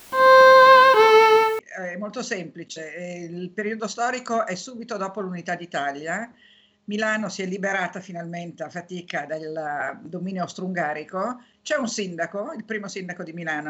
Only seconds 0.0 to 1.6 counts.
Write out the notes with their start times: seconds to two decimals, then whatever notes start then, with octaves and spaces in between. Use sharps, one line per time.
0.17 C5
0.97 A4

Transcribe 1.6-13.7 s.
è molto semplice. Il periodo storico è subito dopo l'unità d'Italia. Milano si è liberata finalmente a fatica dal dominio austro-ungarico. C'è un sindaco, il primo sindaco di Milano,